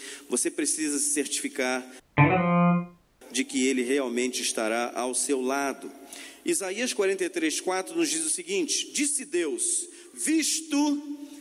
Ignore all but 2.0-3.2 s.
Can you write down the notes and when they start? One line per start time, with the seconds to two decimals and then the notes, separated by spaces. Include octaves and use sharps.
2.18 D3
2.24 E3
2.30 F#3
2.36 F3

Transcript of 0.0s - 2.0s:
Você precisa se certificar